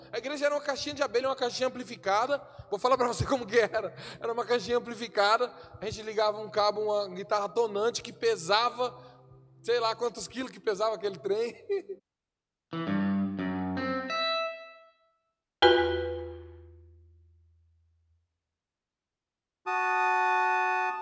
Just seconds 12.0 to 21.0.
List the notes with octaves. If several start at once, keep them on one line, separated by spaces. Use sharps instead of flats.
E3
G2
F#2
C4
E5
E2 F4 F#4 B4
F#4 A5 D#6